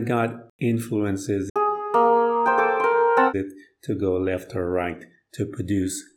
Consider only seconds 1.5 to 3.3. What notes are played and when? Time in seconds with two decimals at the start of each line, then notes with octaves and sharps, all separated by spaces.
1.56 G#4
1.94 A#3
2.46 C5 G5
2.58 A4 D6
2.80 A#4 C6
3.17 C4 F#5 A5 E6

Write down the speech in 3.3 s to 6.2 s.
it to go left or right to produce